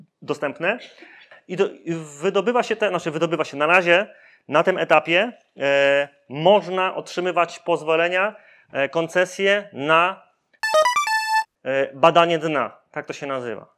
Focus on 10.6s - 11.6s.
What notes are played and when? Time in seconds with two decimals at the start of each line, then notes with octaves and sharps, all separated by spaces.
10.63 A5
10.74 D#5
10.85 B5
10.96 D6
11.07 A5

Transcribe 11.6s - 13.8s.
badanie dna. Tak to się nazywa.